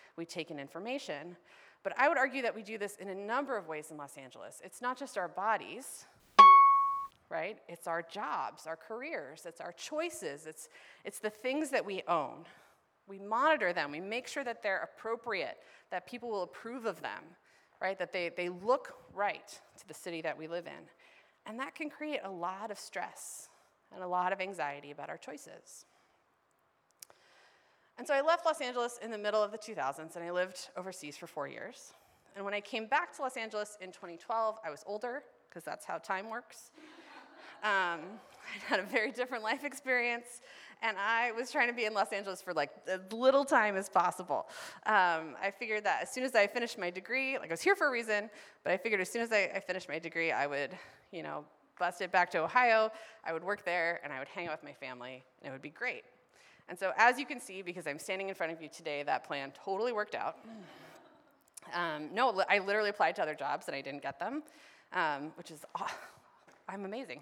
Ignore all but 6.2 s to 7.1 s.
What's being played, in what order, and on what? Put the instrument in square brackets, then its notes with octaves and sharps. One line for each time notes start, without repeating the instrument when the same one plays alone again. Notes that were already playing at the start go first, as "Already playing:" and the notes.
[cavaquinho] C#6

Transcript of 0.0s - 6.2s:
we take in information. But I would argue that we do this in a number of ways in Los Angeles. It's not just our bodies,